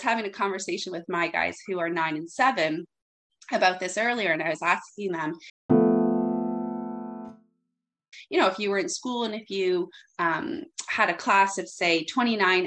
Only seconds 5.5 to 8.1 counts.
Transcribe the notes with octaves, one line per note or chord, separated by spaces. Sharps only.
F3 A3 B3